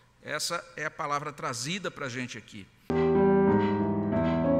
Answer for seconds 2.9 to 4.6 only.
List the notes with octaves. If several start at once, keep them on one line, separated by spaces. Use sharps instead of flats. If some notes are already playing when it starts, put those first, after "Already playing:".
Already playing: E2 G4
G3
G#2
E3
E2 E4
C#4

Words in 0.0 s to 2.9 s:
Essa é a palavra trazida para a gente aqui.